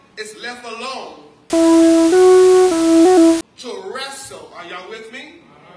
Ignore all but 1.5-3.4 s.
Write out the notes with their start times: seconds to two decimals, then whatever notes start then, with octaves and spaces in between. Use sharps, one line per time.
1.53 E4
2.12 F#4
2.71 E4
3.05 F#4
3.17 E4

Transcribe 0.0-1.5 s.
is left alone